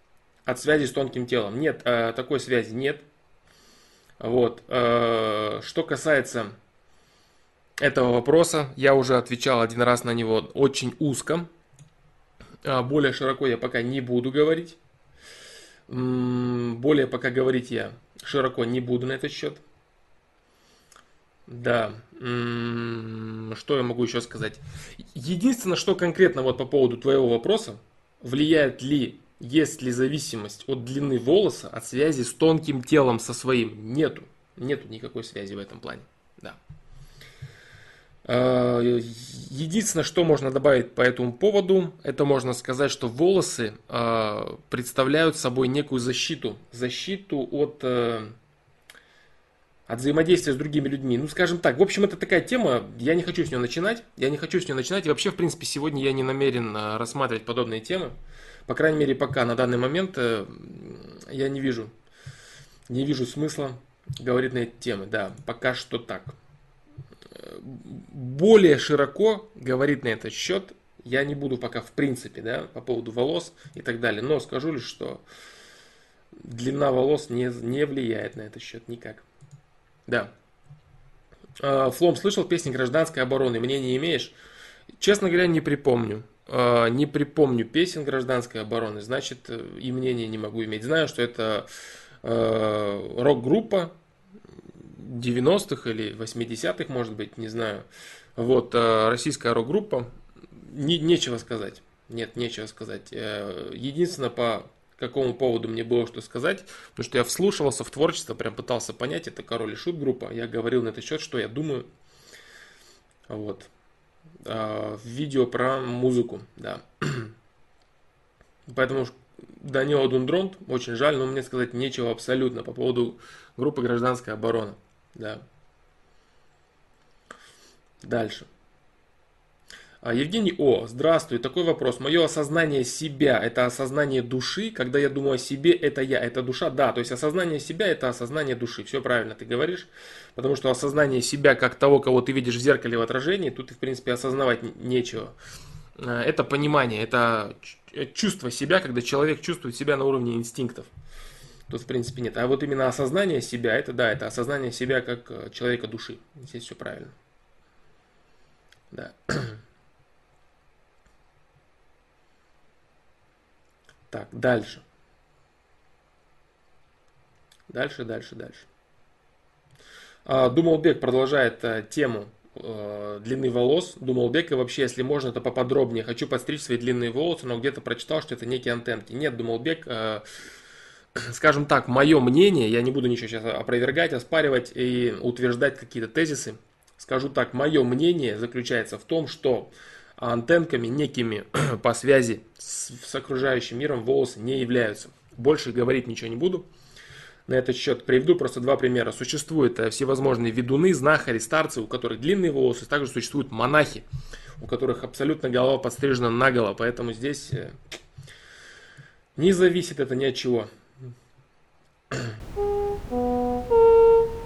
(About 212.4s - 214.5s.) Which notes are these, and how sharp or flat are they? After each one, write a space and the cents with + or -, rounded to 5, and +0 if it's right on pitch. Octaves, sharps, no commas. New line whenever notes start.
G#4 -35
B3 -10
A#4 -35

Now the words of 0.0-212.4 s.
от связи с тонким телом. Нет, э, такой связи нет. Вот. Э, что касается этого вопроса, я уже отвечал один раз на него очень узко. Э, более широко я пока не буду говорить. Более пока говорить я широко не буду на этот счет. Да. Что я могу еще сказать? Единственное, что конкретно вот по поводу твоего вопроса, влияет ли есть ли зависимость от длины волоса от связи с тонким телом со своим? Нету. Нету никакой связи в этом плане. Да. А, единственное, что можно добавить по этому поводу, это можно сказать, что волосы а, представляют собой некую защиту. Защиту от, э, от взаимодействия с другими людьми. Ну, скажем так, в общем, это такая тема, я не хочу с нее начинать. Я не хочу с нее начинать. И вообще, в принципе, сегодня я не намерен э, рассматривать подобные темы. По крайней мере, пока на данный момент э, я не вижу, не вижу смысла говорить на эти темы. Да, пока что так. более широко говорить на этот счет я не буду пока в принципе, да, по поводу волос и так далее. Но скажу лишь, что длина волос не, не влияет на этот счет никак. Да. А, Флом, слышал песни гражданской обороны? Мне не имеешь? Честно говоря, не припомню. А, не припомню песен гражданской обороны, значит, и мнение не могу иметь. Знаю, что это а, рок-группа 90-х или 80-х, может быть, не знаю. Вот, российская рок-группа. Не, нечего сказать. Нет, нечего сказать. Э, единственное, по какому поводу мне было что сказать, потому что я вслушивался в творчество, прям пытался понять, это Король и Шут группа, я говорил на этот счет, что я думаю. Вот. А, видео про музыку, да. Поэтому Данила Дундронт, очень жаль, но мне сказать нечего абсолютно по поводу группы «Гражданская оборона». Да. Дальше. А, Евгений О, здравствуй, такой вопрос. Мое осознание себя– это осознание души. Когда я думаю о себе, это я, это душа. Да, то есть осознание себя– это осознание души. Все правильно ты говоришь. Потому что осознание себя как того, кого ты видишь в зеркале в отражении, тут, в принципе, осознавать нечего. А, это понимание, это чувство себя, когда человек чувствует себя на уровне инстинктов. Тут, в принципе, нет. А вот именно осознание себя, это да, это осознание себя как э, человека души. Здесь все правильно. Да. Так, дальше. Дальше, дальше, дальше. А, Думалбек продолжает а, тему а, длины волос. Думалбек, и вообще, если можно, то поподробнее. Хочу подстричь свои длинные волосы, но где-то прочитал, что это некие антенки. Нет, Думалбек, а, скажем так, мое мнение, я не буду ничего сейчас опровергать, оспаривать и утверждать какие-то тезисы. Скажу так, мое мнение заключается в том, что антенками некими по связи с, с окружающим миром волосы не являются. Больше говорить ничего не буду. На этот счет приведу просто два примера. Существуют э, всевозможные ведуны, знахари, старцы, у которых длинные волосы. Также существуют монахи, у которых абсолютно голова подстрижена наголо. Поэтому здесь э, не зависит это ни от чего.